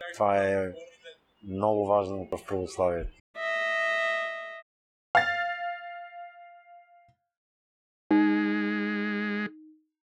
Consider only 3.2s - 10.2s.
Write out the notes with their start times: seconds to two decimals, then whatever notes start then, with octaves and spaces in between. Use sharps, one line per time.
3.37 D#5 E5
5.15 F5 A6
8.11 G#3 D#4